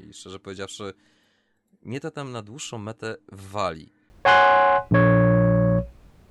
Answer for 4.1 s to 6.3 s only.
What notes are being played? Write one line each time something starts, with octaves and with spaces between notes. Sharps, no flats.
C#5 F#5 G#5 C6 F#6
A#1 C#5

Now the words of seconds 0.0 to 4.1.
I szczerze powiedziawszy, mnie to tam na dłuższą metę wali.